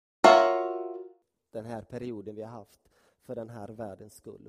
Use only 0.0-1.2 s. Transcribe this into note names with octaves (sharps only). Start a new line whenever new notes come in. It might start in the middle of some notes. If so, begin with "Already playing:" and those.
F4 F#4 A#4 C#5 E5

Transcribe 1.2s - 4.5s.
den här perioden vi har haft för den här världens skull.